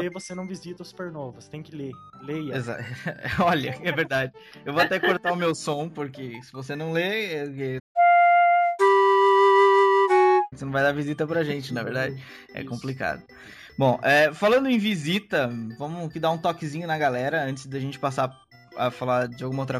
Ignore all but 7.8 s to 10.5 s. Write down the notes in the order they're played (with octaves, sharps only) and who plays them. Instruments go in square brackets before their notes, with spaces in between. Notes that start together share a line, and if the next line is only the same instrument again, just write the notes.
[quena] F5
[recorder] G4 [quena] B5
[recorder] F#4 [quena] G#5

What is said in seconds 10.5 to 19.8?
você não vai dar visita pra gente, na verdade. É Isso. complicado. Bom, é, falando em visita, vamos que dar um toquezinho na galera antes da gente passar a falar de alguma outra